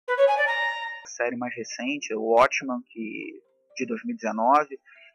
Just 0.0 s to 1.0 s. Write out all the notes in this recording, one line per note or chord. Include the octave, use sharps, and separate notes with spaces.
B4
C#5
G#5
D5
A#5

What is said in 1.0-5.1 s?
série mais recente, o Watchmen, que, de 2019.